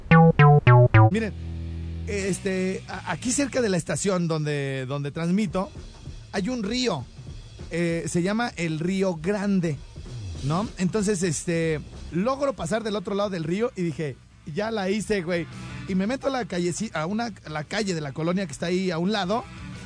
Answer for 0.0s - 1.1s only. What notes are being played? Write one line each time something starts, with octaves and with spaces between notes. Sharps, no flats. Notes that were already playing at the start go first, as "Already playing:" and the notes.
E3
D3
B2
A2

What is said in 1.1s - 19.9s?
Miren, este, aquí cerca de la estación donde, donde transmito, hay un río. Eh, se llama el Río Grande, ¿no? Entonces, este, logro pasar del otro lado del río y dije, ya la hice, güey. Y me meto a la calle, a una, la calle de la colonia que está ahí a un lado.